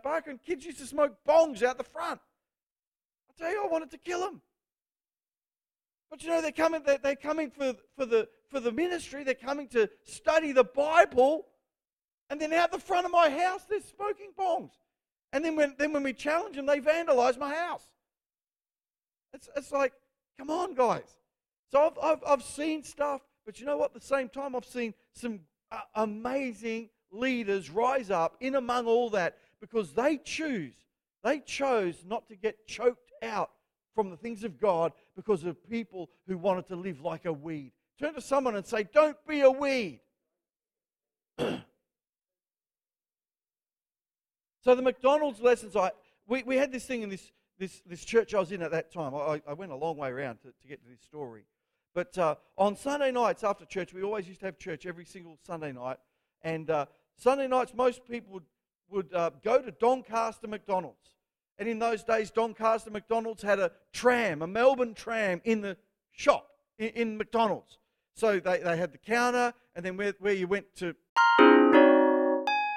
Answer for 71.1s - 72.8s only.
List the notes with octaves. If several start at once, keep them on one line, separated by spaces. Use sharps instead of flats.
A#5 C6 F6
C4 D4 E4 F4 G#4 C5
C4 D#4 F#4 C#5 D5
G#5